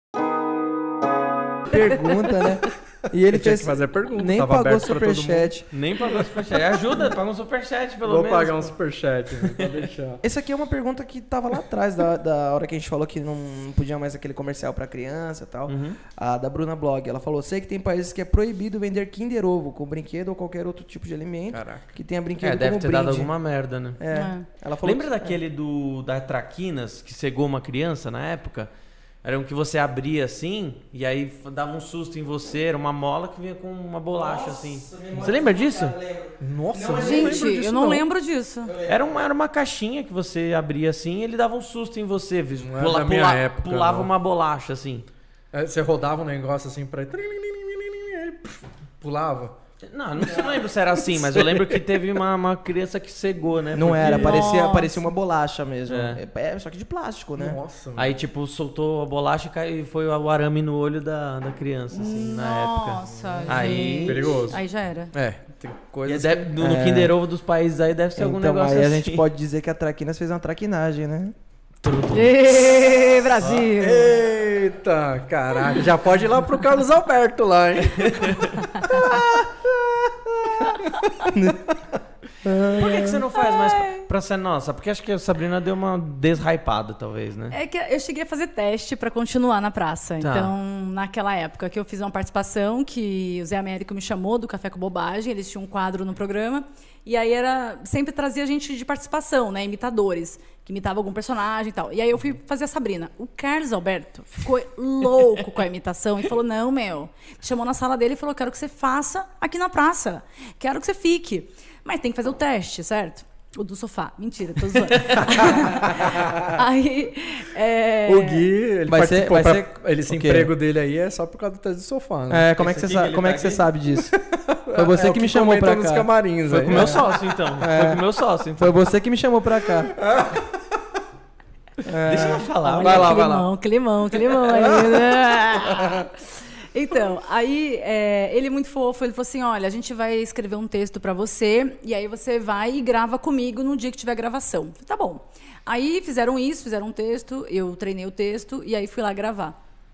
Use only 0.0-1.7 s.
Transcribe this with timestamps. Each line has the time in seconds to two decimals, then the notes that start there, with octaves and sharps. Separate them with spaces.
0.14 D#3 B3 G#4
1.02 C#3 B3 G#4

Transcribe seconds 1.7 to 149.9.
Pergunta, né? E ele fez. que fazer pergunta, Nem tava pagou aberto pra todo superchat. Nem pagou superchat. Ajuda, paga um superchat pelo Vou menos. pagar um superchat, né? Pode deixar. Essa aqui é uma pergunta que tava lá atrás, da, da hora que a gente falou que não podia mais aquele comercial pra criança e tal. Uhum. A da Bruna Blog. Ela falou: sei que tem países que é proibido vender Kinder Ovo com brinquedo ou qualquer outro tipo de alimento Caraca. que tenha brinquedo É, deve ter brinde. dado alguma merda, né? É. É. Ela falou Lembra que- daquele do da Traquinas que cegou uma criança na época? Era um que você abria assim e aí dava um susto em você, era uma mola que vinha com uma bolacha assim. Você lembra disso? Nossa, eu não lembro Gente, disso, eu não, lembro disso. Era uma, era uma caixinha que você abria assim e ele dava um susto em você. Não é da minha época, pulava não. uma bolacha assim. É, Você rodava um negócio assim pra. Aí pff, pulava. Não, não se lembro se era assim, mas eu lembro que teve uma, uma criança que cegou, né? Não Porque- era, parecia, Nossa. parecia uma bolacha mesmo. É. É. é, só que de plástico, né? Nossa, mano. Aí, tipo, soltou a bolacha e caiu- foi o arame no olho da, da criança, assim, na época. Nossa, Aí- gente. Perigoso. Aí já era. É, tem coisas. deve- no, no É. Kinder Ovo dos países aí deve ser algum Então negócio aí a assim. gente pode dizer que a Traquinas fez uma traquinagem, né? Ê, Brasil! Eita, caraca. Já pode ir lá pro Carlos Alberto lá, hein? Por que, que você não faz mais pra, ser nossa? Porque acho que a Sabrina deu uma deshypada, talvez, né? É que eu cheguei a fazer teste pra continuar na praça. Tá. Então, naquela época que eu fiz uma participação, que o Zé Américo me chamou do Café com Bobagem, eles tinham um quadro no programa. E aí era. Sempre trazia gente de participação, né? Imitadores, que imitava algum personagem e tal. E aí eu fui fazer a Sabrina. O Carlos Alberto ficou louco com a imitação e falou: não, meu. Chamou na sala dele e falou: quero que você faça aqui na praça. Quero que você fique. Mas tem que fazer o teste, certo? O do sofá. Mentira, tô zoando. aí. é, O Gui, ele Vai ser- vai pra- ser- ele, esse o quê? emprego dele aí é só por causa do teste do sofá, né? É, como é que você ele como é tá que você sabe disso? Foi você É que me chamou pra cá. camarins Foi aí. com o meu sócio, então. Foi com o meu sócio, então. Foi você que me chamou pra cá. Deixa eu falar. Olha, Vai lá, vai climão, lá. Climão, climão ainda. Então, aí é, ele é muito fofo, ele falou assim: olha, a gente vai escrever um texto pra você, e aí você vai e grava comigo no dia que tiver gravação. Falei, tá bom. Aí fizeram isso, fizeram um texto, eu treinei o texto e aí fui lá gravar.